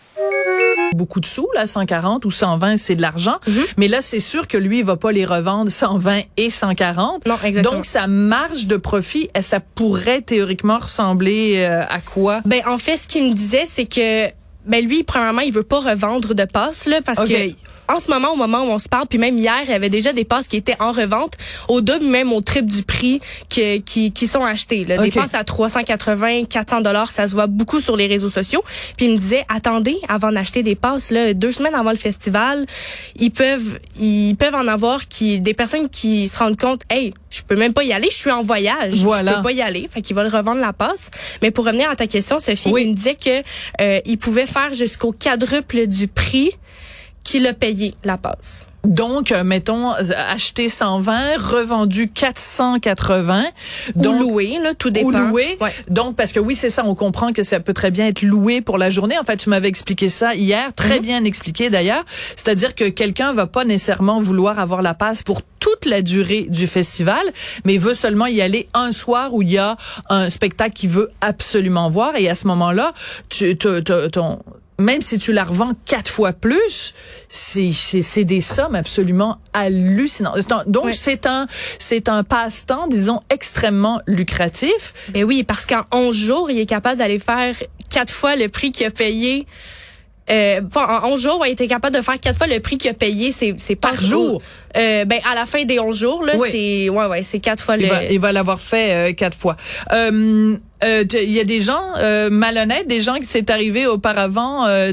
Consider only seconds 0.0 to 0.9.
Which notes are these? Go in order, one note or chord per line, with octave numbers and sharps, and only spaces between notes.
G4 D#5
C#5 C#7
F#4
A#4 C#7 E7
F4 G#5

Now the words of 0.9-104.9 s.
beaucoup de sous là, 140 ou 120 c'est de l'argent, mais là c'est sûr que lui il va pas les revendre 120 et 140. Non, exactement. Donc sa marge de profit, ça pourrait théoriquement ressembler euh, à quoi? Ben en fait, ce qu'il me disait, c'est que ben lui, premièrement, il veut pas revendre de passes là parce que en ce moment, au moment où on se parle, puis même hier, il y avait déjà des passes qui étaient en revente au double, même au triple du prix que, qui, qui sont achetées. Là. Des passes à 380, 400 dollars, ça se voit beaucoup sur les réseaux sociaux. Puis il me disait, attendez, avant d'acheter des passes, là, deux semaines avant le festival, ils peuvent, ils peuvent en avoir qui, des personnes qui se rendent compte, hey, je peux même pas y aller, je suis en voyage, voilà. je peux pas y aller, fait qu'ils veulent revendre la passe. Mais pour revenir à ta question, Sophie, il me disait que euh, il pouvait faire jusqu'au quadruple du prix qu'il a payé la passe. Donc, euh, mettons, acheté 120, revendu 480. Donc, ou loué, là, tout dépend. Ou loué. Ouais. Donc, parce que oui, c'est ça, on comprend que ça peut très bien être loué pour la journée. En fait, tu m'avais expliqué ça hier, très mm -hmm. bien expliqué d'ailleurs. C'est-à-dire que quelqu'un va pas nécessairement vouloir avoir la passe pour toute la durée du festival, mais veut seulement y aller un soir où il y a un spectacle qu'il veut absolument voir. Et à ce moment-là, tu, ton même si tu la revends quatre fois plus, c'est c'est des sommes absolument hallucinantes. Donc c'est un c'est un passe-temps disons extrêmement lucratif. Ben oui, parce qu'en 11 jours, il est capable d'aller faire quatre fois le prix qu'il a payé. Euh, en 11 jours, il était capable de faire quatre fois le prix qu'il a payé. C'est c'est par jour. Euh, ben à la fin des 11 jours là, oui. c'est ouais ouais, c'est quatre fois il le. Va, il va l'avoir fait euh, quatre fois. Euh, il y a des gens euh, malhonnêtes, des gens qui s'est arrivé auparavant, euh,